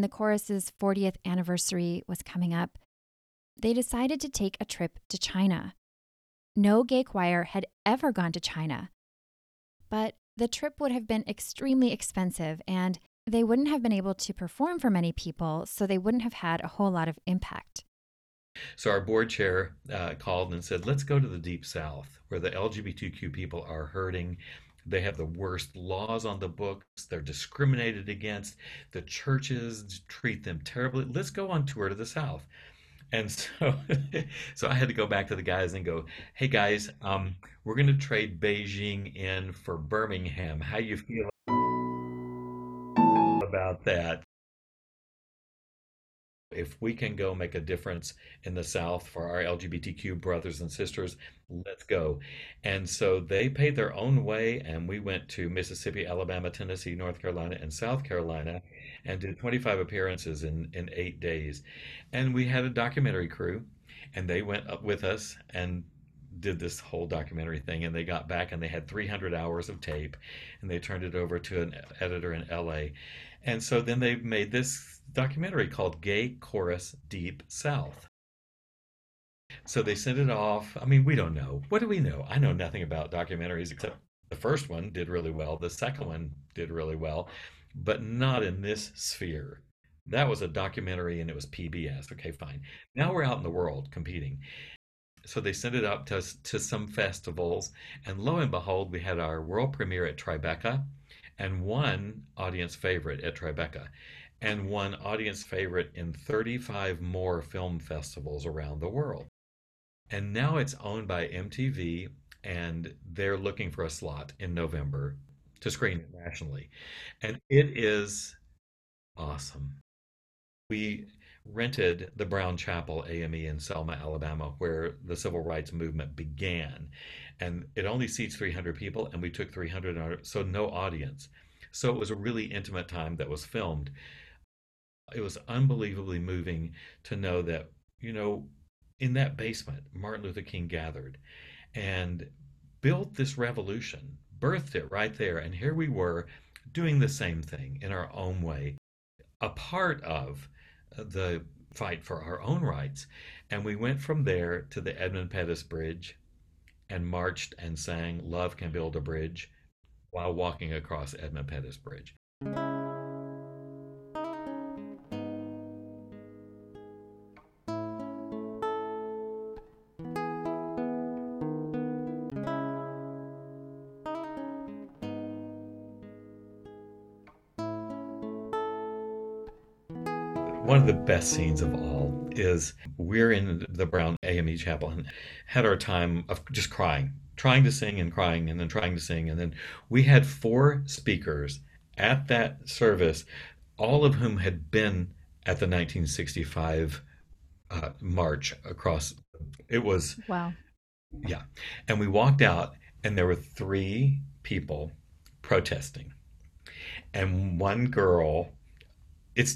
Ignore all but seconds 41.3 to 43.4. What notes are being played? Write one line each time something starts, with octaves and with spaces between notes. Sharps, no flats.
B1 B2 B5
B1 A2 E3 A5
G#5